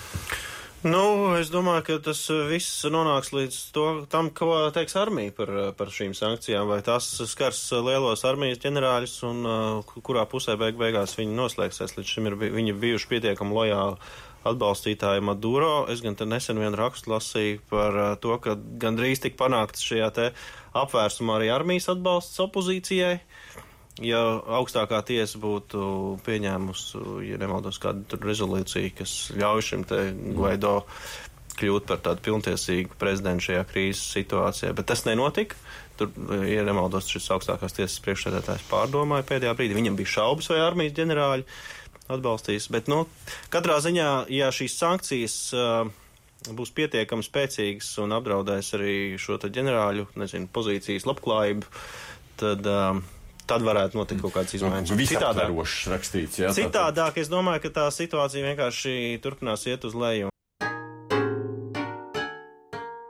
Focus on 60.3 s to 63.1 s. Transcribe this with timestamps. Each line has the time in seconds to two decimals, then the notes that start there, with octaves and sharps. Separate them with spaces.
60.61 A#2 D#4 G#5
61.10 A2 C3 G#3 C#4 F#4 C5
61.75 D4 F#4 A#4
62.14 A4 F#5 G#5
62.73 A#3